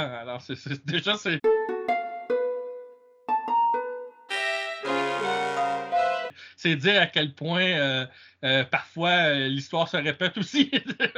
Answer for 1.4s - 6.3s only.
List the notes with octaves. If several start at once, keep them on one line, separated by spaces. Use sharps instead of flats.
A4
F#4
F5
B4
A5
A#5
B4
G4 E5 A#6
C#3 C#4 F4 G#4 C5
G3 A#4 F#5
C5 F5 B5 D#6
B4 C5 E5 F5